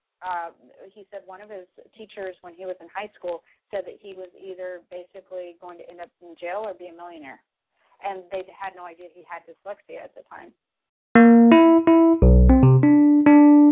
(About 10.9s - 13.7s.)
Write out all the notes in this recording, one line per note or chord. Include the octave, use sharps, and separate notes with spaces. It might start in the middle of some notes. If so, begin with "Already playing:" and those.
A#3
E4
E4
B1
C4
C3
D4
D4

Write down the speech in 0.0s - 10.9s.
uh, he said one of his teachers when he was in high school said that he was either basically going to end up in jail or be a millionaire. And they had no idea he had dyslexia at the time.